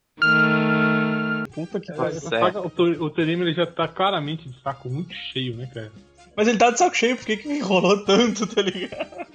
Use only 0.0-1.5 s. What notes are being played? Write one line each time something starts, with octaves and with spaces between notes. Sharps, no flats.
D#3 A3 F6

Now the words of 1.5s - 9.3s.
Puta que pariu. É. O, Tor- o Torino ele já tá claramente de saco muito cheio, né, cara? Mas ele tá de saco cheio, por que que enrolou tanto, tá ligado?